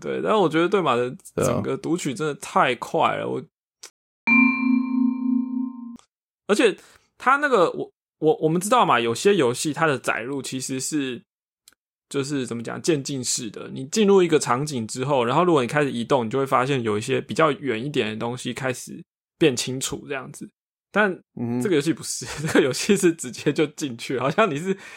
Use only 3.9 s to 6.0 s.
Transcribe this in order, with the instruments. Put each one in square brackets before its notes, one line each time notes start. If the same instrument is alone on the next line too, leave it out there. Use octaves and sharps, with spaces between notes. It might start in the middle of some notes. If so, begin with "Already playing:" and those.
[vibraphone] A#3 C4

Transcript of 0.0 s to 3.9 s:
对，但我觉得对马的整个读取真的太快了，我